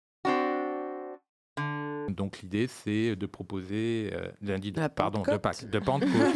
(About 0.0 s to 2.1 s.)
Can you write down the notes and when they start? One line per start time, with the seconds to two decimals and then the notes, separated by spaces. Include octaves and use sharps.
0.25 C4 D4 F#4
1.57 D3